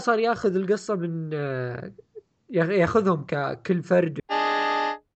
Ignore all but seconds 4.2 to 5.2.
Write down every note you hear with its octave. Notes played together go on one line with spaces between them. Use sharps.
D4 G#4 D#5